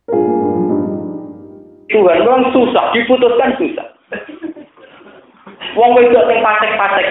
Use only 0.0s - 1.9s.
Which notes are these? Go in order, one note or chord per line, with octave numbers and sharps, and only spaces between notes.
A#4
G2 F4 G#4
A#3
G2
F3
G2 D#4 G4
G2